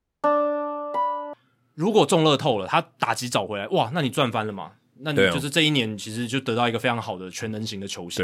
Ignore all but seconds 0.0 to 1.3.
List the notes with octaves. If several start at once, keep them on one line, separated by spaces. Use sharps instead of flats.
D4
B5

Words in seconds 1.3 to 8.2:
如果中乐透了，他打击找回来，哇，那你赚翻了嘛？那你就是这一年其实就得到一个非常好的全能型的球星。